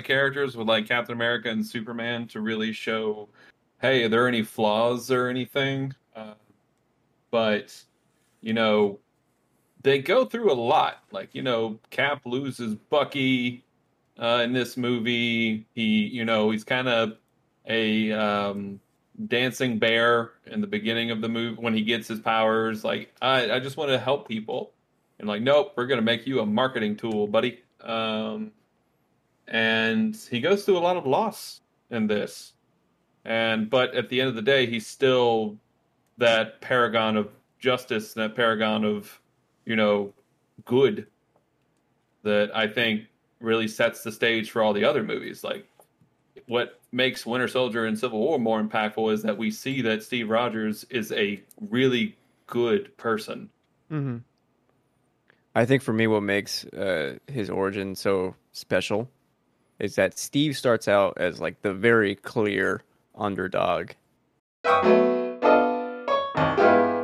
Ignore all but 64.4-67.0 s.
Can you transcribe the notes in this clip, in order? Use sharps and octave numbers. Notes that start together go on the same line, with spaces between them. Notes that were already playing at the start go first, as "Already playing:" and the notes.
B4 E5 G5 C#6 D#6
F#3 A3 B3
B3 D4 F4 A4 D#5
C#5
C2 D#3
G2 G#3 B3 E4 F4 G4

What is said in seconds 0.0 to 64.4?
characters with like captain america and superman to really show hey are there any flaws or anything uh, but you know they go through a lot. Like you know, Cap loses Bucky uh, in this movie. He, you know, he's kind of a um, dancing bear in the beginning of the movie when he gets his powers. Like, I, I just want to help people, and like, nope, we're gonna make you a marketing tool, buddy. Um, and he goes through a lot of loss in this, and but at the end of the day, he's still that paragon of justice, that paragon of you know good that I think really sets the stage for all the other movies. Like what makes Winter Soldier and Civil War more impactful is that we see that Steve Rogers is a really good person. Mm-hmm. I think for me, what makes uh, his origin so special is that Steve starts out as like the very clear underdog,